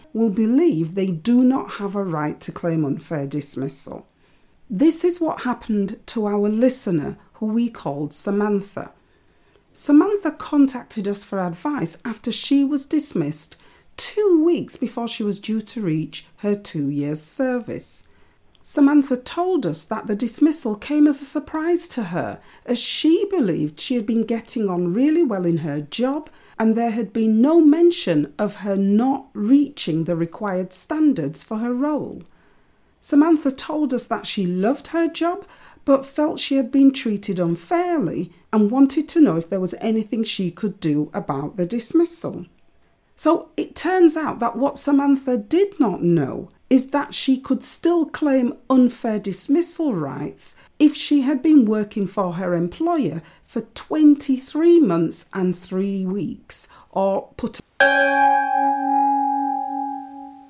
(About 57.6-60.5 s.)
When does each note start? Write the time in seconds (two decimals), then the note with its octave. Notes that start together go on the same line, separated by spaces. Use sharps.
57.80 C#4 G5 G#5